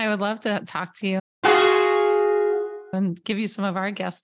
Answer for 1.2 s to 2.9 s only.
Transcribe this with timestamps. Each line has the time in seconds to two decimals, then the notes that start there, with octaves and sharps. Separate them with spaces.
1.44 F4 F#4 G#4